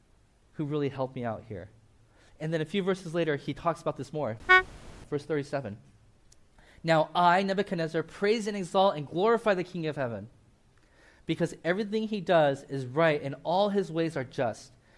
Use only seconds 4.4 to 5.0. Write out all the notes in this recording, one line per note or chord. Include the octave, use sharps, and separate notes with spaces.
F#4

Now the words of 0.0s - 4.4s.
who really helped me out here. And then a few verses later, he talks about this more.